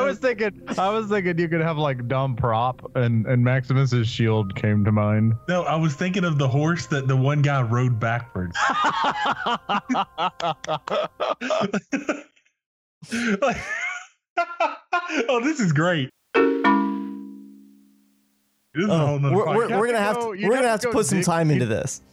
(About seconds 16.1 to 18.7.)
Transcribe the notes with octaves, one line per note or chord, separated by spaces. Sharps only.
C#4 E4 F#4 G4 A4 A#4
G#3 C#4 E4 B5 D6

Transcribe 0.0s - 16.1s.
was thinking, I was thinking you could have like dumb prop, and and Maximus's shield came to mind. no. I was thinking of the horse that the one guy rode backwards. Like- oh, this is great.